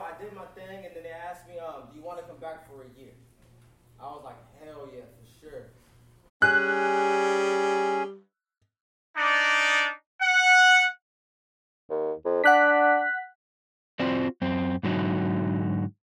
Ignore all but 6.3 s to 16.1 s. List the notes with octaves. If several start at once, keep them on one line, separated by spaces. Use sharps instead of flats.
G3 C#4 G#4 F#6
D4 D#4 D5
F#5
D#2
F2
D4 F#5 F#6 B6
C4 F4 F#4 C5 D5
F#2 C4
G#2 D3 F#3 D#4 F#4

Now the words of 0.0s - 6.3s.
I did my thing, and then they asked me, um, "Do you want to come back for a year?" I was like, "Hell yeah, for sure."